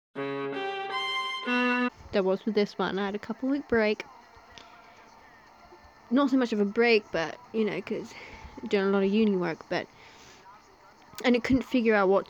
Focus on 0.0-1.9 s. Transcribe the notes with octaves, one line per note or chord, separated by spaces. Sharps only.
C#3
G4
C6
B3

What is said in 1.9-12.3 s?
there was with this one, I had a couple week break. Not so much of a break, but you know, because doing a lot of uni work, but and it couldn't figure out what